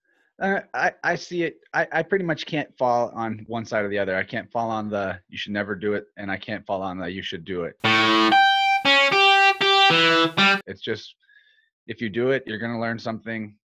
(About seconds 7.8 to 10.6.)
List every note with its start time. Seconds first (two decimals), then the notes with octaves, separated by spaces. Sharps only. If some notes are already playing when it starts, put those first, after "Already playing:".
7.85 A2
8.32 G5
8.85 C#4
9.12 G4
9.61 G4
9.90 E3
10.38 G3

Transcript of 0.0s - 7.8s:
Uh, I, I see it. I, I pretty much can't fall on one side or the other. I can't fall on the you should never do it, and I can't fall on the you should do it.